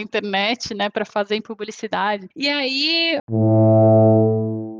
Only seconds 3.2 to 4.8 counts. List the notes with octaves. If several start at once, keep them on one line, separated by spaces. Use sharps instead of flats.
A2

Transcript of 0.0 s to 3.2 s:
internet, né, para fazer em publicidade. E aí,